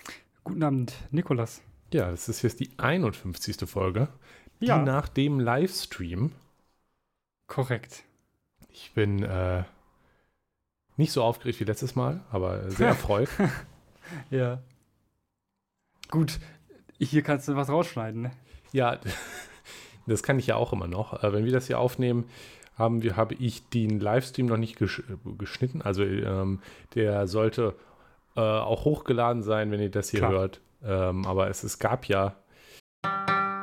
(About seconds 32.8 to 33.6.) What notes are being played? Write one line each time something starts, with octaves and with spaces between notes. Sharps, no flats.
G3
G3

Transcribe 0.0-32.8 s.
Guten Abend, Nikolas. Ja, das ist jetzt die 51. Folge. Die Ja. nach dem Livestream. Korrekt. Ich bin äh, nicht so aufgeregt wie letztes Mal, aber sehr erfreut. Ja. Gut, hier kannst du was rausschneiden, ne? Ja, das kann ich ja auch immer noch. Äh, Wenn wir das hier aufnehmen, haben wir, habe ich den Livestream noch nicht äh, geschnitten. Also ähm, der sollte äh, auch hochgeladen sein, wenn ihr das hier Klar. hört. Ähm, aber es, es gab ja